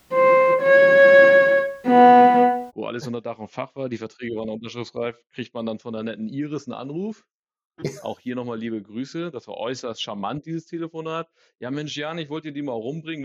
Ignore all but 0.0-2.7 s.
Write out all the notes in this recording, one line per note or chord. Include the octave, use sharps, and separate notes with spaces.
C5
C#5
B3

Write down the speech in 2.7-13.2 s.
wo alles unter Dach und Fach war, die Verträge waren unterschriftsreif, kriegt man dann von der netten Iris einen Anruf. Auch hier nochmal liebe Grüße. Das war äußerst charmant, dieses Telefonat. Ja, Mensch, Jan, ich wollte dir die mal rumbringen.